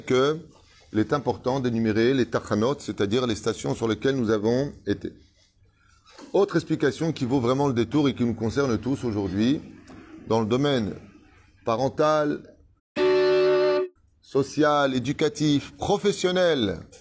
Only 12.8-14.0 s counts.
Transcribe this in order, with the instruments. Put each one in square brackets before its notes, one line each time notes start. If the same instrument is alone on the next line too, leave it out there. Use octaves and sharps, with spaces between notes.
[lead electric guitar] D4 [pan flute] F#4